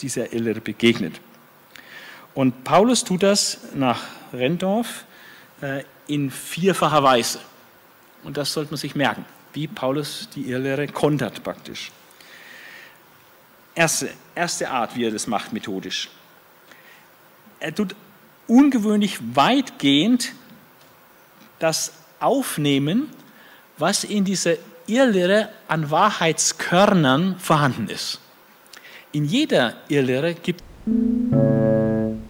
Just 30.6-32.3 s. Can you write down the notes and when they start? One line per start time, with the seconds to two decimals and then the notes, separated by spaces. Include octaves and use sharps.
30.87 A3 B3
31.32 A2 C#3 C4 C#5